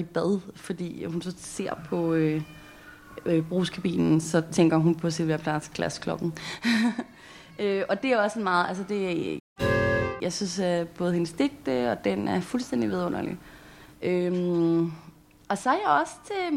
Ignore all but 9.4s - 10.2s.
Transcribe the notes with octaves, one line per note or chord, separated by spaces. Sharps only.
F#1 B1 F2 A2 G4 C5 C#5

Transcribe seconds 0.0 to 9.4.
bad, fordi hun så ser på øh, øh, brugskabinen, så tænker hun på Sylvia Plaths glasklokken. øh, og det er også en meget, altså det,